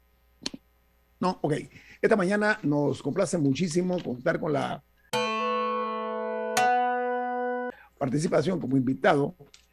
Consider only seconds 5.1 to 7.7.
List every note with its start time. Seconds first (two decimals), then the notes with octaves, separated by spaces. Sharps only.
5.13 A3 B4
5.27 A4
5.40 B4
5.85 B4
6.57 B3